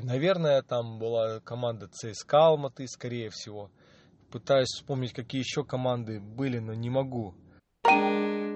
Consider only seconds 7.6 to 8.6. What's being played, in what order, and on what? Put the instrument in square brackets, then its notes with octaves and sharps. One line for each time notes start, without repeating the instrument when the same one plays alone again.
[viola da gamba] G#3 D4 [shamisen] A#4 G5 [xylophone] A#5 D#7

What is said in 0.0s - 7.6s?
Наверное, там была команда ЦСКА Алматы, скорее всего. Пытаюсь вспомнить, какие еще команды были, но не могу.